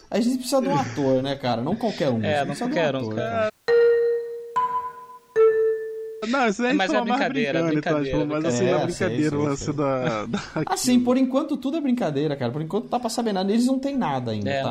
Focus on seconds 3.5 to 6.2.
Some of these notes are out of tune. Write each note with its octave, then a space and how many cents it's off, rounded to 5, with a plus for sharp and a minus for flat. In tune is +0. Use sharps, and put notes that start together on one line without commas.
A#4 +10
B5 +30
A4 +15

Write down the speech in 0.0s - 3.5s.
A gente precisa de um ator, né, cara? Não qualquer um. É, não qualquer um, cara.